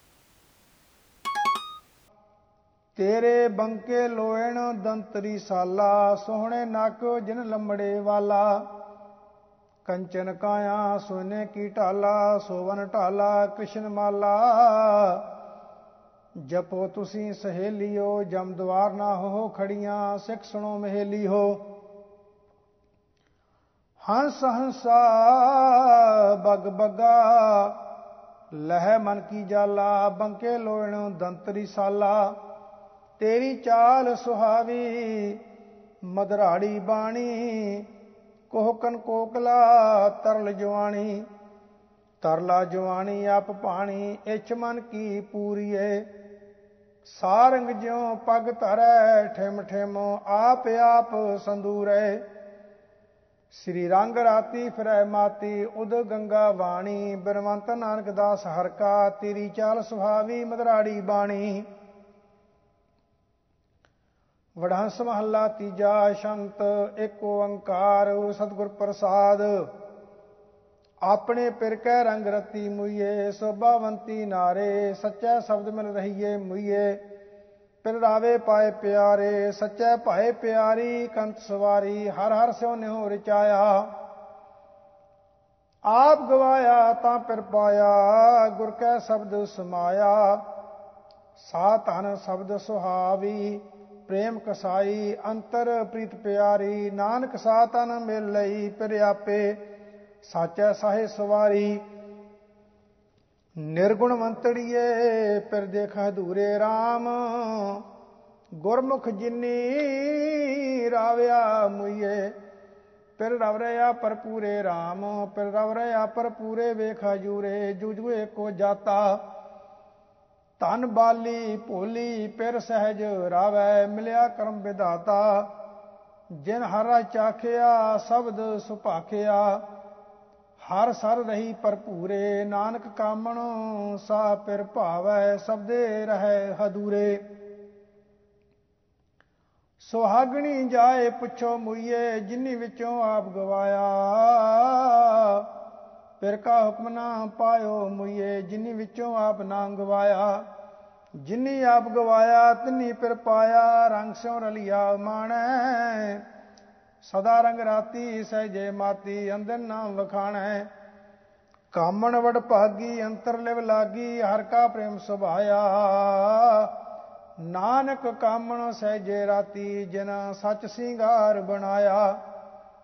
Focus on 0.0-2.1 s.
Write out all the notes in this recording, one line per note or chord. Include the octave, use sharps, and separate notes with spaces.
C#6
G#5
C#6
D#6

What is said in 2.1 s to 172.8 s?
ਤੇਰੇ ਬੰਕੇ ਲੋਇਣ ਦੰਤਰੀ ਸਾਲਾ, ਸੋਹਣੇ ਨੱਕ ਜਿਨ ਲੰਮੜੇ ਵਾਲਾ। ਕੰਚਨ ਕਾਇਆ ਸੋਨੇ ਕੀ ਢਾਲਾ, ਸੋਵਨ ਢਾਲਾ, ਕ੍ਰਿਸ਼ਨ ਮਾਲਾ। ਜਪੋ ਤੁਸੀਂ ਸਹੇਲਿਓ ਜਮ ਦਵਾਰ ਨਾ ਹੋ ਖੜੀਆਂ, ਸਿੱਖ ਸੁਣੋ ਮਹੇਲੀ ਹੋ ਹੰਸ ਹੰਸਾ ਬਗ ਬਗਾ, ਲਹਿ ਮਨ ਕੀ ਜਾਲਾ, ਬੰਕੇ ਲੋਇਣ ਦੰਤਰੀ ਸਾਲਾ। ਤੇਰੀ ਚਾਲ ਸੁਹਾਵੀ, ਮਦਰਾੜੀ ਬਾਣੀ ਕੋਹਕਨ ਕੋਕਲਾ, ਤਰਲ ਜਵਾਨੀ। ਤਰਲਾ ਜਵਾਨੀ ਆਪ ਪਾਣੀ ਇਛ ਮਨ ਕੀ ਪੂਰੀਏ। ਸਾਰੰਗ ਜਿਉ ਪਗ ਧਰੈ, ਠਿਮ ਠਿਮ ਆਪ ਆਪ ਸੰਦੂਰੇ। ਸ੍ਰੀ ਰੰਗ ਰਾਤੀ ਫਿਰੈ ਮਾਤੀ, ਉਦ ਗੰਗਾ ਬਾਣੀ ਬਰਮੰਤ ਨਾਨਕ ਦਾਸ ਹਰ ਕਾ, ਤੇਰੀ ਚਾਲ ਸੁਹਾਵੀ ਮਦਰਾੜੀ ਬਾਣੀ। ਵਡਹੰਸ ਮਹੱਲਾ ਤੀਜਾ ਸ਼ੰਤ ਏਕ ਓੰਕਾਰ, ਸਤਿਗੁਰ ਪ੍ਰਸਾਦ। ਆਪਣੇ ਪਿਰ ਕੈ ਰੰਗ ਰਤੀ ਮੁਈਏ ਸੋਭਾਵੰਤੀ ਨਾਰੇ, ਸੱਚਾ ਸ਼ਬਦ ਮਿਲ ਰਹੀਏ ਮੁਈਏ। ਪਿਰ ਰਾਵੇ ਪਾਏ ਪਿਆਰੇ, ਸੱਚੇ ਭਾਏ ਪਿਆਰੀ, ਕੰਤ ਸਵਾਰੀ, ਹਰ ਹਰ ਸਿਉ ਨਿਉ ਰਚਾਇਆ। ਆਪ ਗਵਾਇਆ ਤਾਂ ਪਿਰ ਪਾਇਆ, ਗੁਰ ਕੈ ਸ਼ਬਦ ਸਮਾਇਆ। ਸਾ ਧਨ ਸ਼ਬਦ ਸੁਹਾਵੀ, ਪ੍ਰੇਮ ਕਸਾਈ, ਅੰਤਰ ਪ੍ਰੀਤ ਪਿਆਰੀ, ਨਾਨਕ ਸਾ ਤਨ ਮਿਲ ਲਈ ਪਿਰ ਆਪੇ, ਸਾਚੈ ਸਾਹੇ ਸਵਾਰੀ ਨਿਰਗੁਣ ਮੰਤੜੀਏ ਪਿਰ ਦੇਖ ਹਦੂਰੇ RAM ਗੁਰਮੁਖ ਜਿਨੀ ਰਾਵਿਆ ਮੁਈਏ ਪਿਰ ਰਵ ਰਿਆ ਪਰਪੂਰੇ RAM ਪਿਰ ਰਵ ਰਿਆ ਪਰਪੂਰੇ ਵੇਖ ਹਜੂਰੇ ਜੁਜੂਏ ਕੋ ਜਾਤਾ। ਤਨ ਬਾਲੀ ਭੋਲੀ ਪਿਰ ਸਹਿਜ ਰਾਵੈ, ਮਿਲਿਆ ਕਰਮ ਵਿਧਾਤਾ। ਜਿਨ ਹਰਾ ਚਾਖਿਆ, ਸ਼ਬਦ ਸੁਭਾਖਿਆ। ਹਰ ਸਰ ਰਹੀ ਭਰਪੂਰੇ ਨਾਨਕ ਕਾਮਣ ਸਾ ਪਿਰ ਭਾਵੈ ਸਬਦੇ ਰਹਿ ਹਦੂਰੇ। ਸੁਹਾਗਣੀ ਜਾਏ ਪੁੱਛੋ ਮੁਈਏ, ਜਿਨੀ ਵਿੱਚੋਂ ਆਪ ਗਵਾਇਆ। ਪਿਰ ਕਾ ਹੁਕਮ ਨਾ ਪਾਇਓ ਮੁਈਏ, ਜਿਨੀ ਵਿੱਚੋਂ ਆਪ ਨਾ ਗਵਾਇਆ। ਜਿਨੀ ਆਪ ਗਵਾਇਆ, ਤਿਨੀ ਪਿਰ ਪਾਇਆ, ਰੰਗ ਸਿਉ ਰਲਿਆ ਮਾਣੈ। ਸਦਾ ਰੰਗ ਰਾਤੀ ਸਹਿਜੇ ਮਾਤੀ ਅੰਦਰ ਨਾਮ ਵਖਾਣੈ। ਕਾਮਣ ਵਡ ਭਾਗੀ, ਅੰਤਰ ਲਿਵ ਲਾਗੀ, ਹਰ ਕਾ ਪ੍ਰੇਮ ਸੁਭਾਇਆ। ਨਾਨਕ ਕਾਮਣ ਸਹਿਜੇ ਰਾਤੀ ਜਿਨ ਸੱਚ ਸਿੰਗਾਰ ਬਣਾਇਆ।